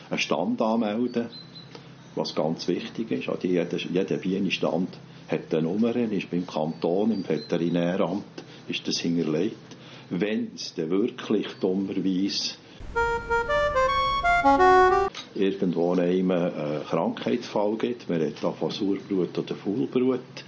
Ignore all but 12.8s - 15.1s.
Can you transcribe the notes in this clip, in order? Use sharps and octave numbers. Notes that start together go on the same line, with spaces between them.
A#4
A#4
D5
C5
C#6
F5
C#4
F#4
G4